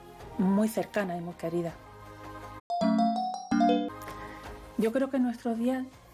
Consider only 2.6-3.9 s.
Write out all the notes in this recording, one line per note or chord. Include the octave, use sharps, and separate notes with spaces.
F5
F#3 A3 C#4 E5
F5
F#5
G5
G3 A#3 D4 G5
F5
B4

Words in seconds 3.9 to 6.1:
Yo creo que en nuestros días